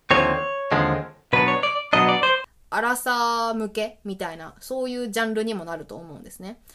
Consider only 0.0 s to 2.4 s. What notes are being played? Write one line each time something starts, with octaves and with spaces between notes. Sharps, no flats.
D#2 D3 F3 C4 C#5
D#2 D3 F3 G#3 C4
B2 F#3 B3 D4 B4
C#5
D5
B2 F#3 B3 D4 D#5
D5
C5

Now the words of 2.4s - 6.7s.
アラサー向けみたいな、そういうジャンルにもなると思うんですね。